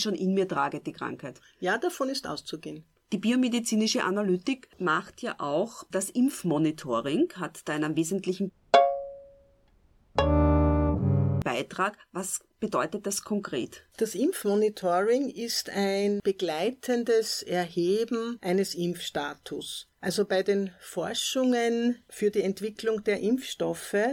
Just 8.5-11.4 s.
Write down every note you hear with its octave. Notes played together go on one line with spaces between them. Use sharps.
C#5 F5
D#2 D4 C#5
G2 C#3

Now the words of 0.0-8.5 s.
schon in mir trage, die Krankheit. Ja, davon ist auszugehen. Die biomedizinische Analytik macht ja auch das Impfmonitoring, hat da einen wesentlichen